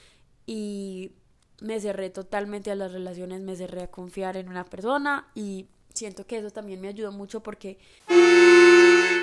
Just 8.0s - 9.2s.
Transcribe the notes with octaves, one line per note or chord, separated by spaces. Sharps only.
F#3 F4 A4